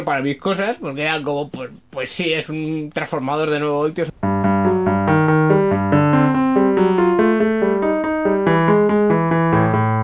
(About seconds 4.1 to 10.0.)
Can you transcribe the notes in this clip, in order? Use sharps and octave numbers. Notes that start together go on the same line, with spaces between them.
G2
G2
F#3
G2
D#3
D#3
G3
G2
D3
C4
C4
G3
F#3
F4
A3
A3
G3
D#4
D#4
G3
E3
G#3
G#3
E3
E3
A2
A2